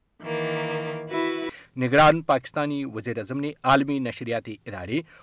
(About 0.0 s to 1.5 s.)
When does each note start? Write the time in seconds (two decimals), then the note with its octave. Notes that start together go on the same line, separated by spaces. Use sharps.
0.23 D#3 E3 A#3
1.09 E4 F#4 B4 E5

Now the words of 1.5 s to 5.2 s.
نگران پاکستانی وزیر اعظم نے عالمی نشریاتی ادارے